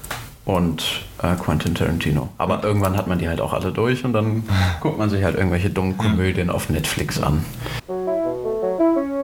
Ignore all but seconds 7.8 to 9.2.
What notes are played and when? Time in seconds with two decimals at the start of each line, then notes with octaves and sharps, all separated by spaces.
7.89 F#3
8.07 E4
8.25 B2
8.43 A3
8.61 F#3
8.79 E4
8.97 C#4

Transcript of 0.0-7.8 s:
und äh, Quentin Tarantino. Aber irgendwann hat man die halt auch alle durch und dann guckt man sich halt irgendwelche dummen Komödien auf Netflix an.